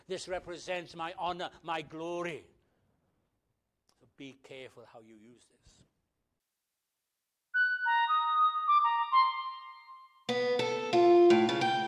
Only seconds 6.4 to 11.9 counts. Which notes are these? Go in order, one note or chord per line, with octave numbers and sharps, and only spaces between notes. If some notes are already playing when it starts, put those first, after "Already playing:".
F#6
A#5
D#6
D6
A#5
C6
B3
A4
F4
A2
C#3
G5